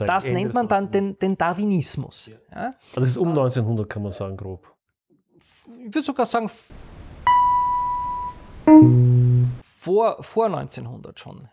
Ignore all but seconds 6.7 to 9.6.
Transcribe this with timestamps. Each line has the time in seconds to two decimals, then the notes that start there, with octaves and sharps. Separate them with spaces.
7.27 B5
8.67 D#4
8.82 B2